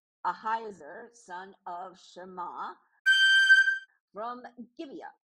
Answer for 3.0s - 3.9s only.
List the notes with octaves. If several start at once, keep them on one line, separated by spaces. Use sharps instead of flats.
G6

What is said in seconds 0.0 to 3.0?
Ahiezer, son of Shema,